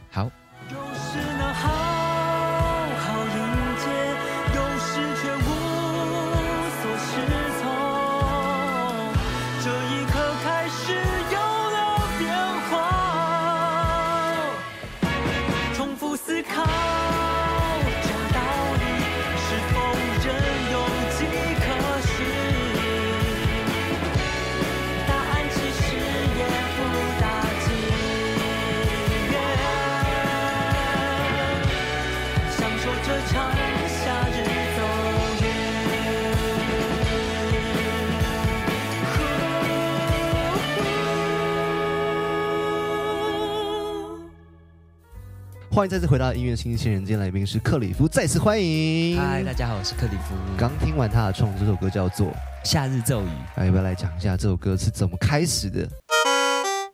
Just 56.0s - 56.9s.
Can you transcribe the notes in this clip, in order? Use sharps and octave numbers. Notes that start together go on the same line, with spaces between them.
A#4 D#5
C#4 B4
G4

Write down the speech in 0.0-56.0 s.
好，欢迎再次回到音乐新鲜人，今天来宾是克里夫，再次欢迎。嗨，大家好，我是克里夫。刚听完他的创作，这首歌叫做，夏日咒语，来要不要来讲一下这首歌是怎么开始的？